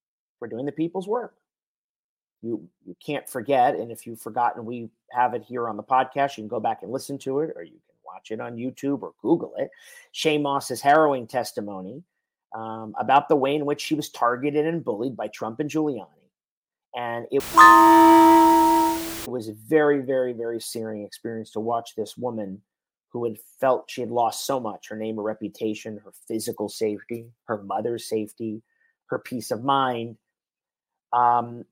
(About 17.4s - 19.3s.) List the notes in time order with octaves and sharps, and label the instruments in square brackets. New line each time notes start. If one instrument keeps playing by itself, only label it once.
[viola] E4 [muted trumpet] A#5 [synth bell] C6 D#6 A6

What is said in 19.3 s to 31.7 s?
was a very very very searing experience to watch this woman who had felt she had lost so much her name her reputation her physical safety her mother's safety her peace of mind um,